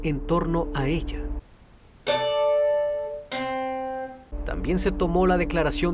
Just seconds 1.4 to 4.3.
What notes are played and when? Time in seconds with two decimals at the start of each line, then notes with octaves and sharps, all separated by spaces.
2.07 A4 D5
3.32 C4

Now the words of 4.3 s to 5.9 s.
También se tomó la declaración